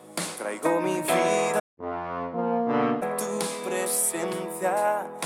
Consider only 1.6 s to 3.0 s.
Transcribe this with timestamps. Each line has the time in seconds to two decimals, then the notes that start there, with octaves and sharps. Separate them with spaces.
1.80 F2
2.34 F3 A#3
2.67 B2 D3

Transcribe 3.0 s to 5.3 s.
a tu presencia